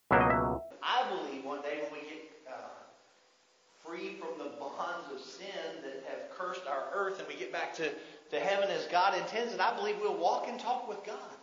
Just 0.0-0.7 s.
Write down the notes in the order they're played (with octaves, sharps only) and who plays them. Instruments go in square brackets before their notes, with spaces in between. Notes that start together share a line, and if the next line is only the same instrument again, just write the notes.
[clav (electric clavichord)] C#2 B2 F#3 A#3 E5
D#5
E5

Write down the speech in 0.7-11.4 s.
I believe one day when we get free from the bonds of sin that have cursed our earth and we get back to, to heaven as God intends it, I believe we'll walk and talk with God